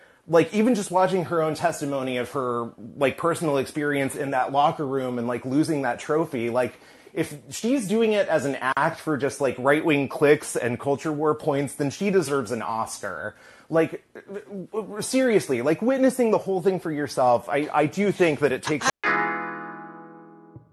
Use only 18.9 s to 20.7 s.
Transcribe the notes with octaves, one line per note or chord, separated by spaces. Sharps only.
E3 G#3 B3 D#4 F4 G#4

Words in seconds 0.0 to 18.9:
like even just watching her own testimony of her like personal experience in that locker room and like losing that trophy like if she's doing it as an act for just like right wing clicks and culture war points then she deserves an oscar. Like seriously like witnessing the whole thing for yourself i, I do think that it takes